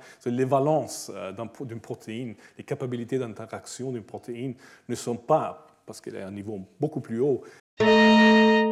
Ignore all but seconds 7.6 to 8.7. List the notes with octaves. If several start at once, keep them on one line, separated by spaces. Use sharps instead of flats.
A3 D#5 A#5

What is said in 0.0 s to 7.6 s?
Les valences d'une protéine, les capacités d'interaction d'une protéine ne sont pas, parce qu'elle est à un niveau beaucoup plus haut,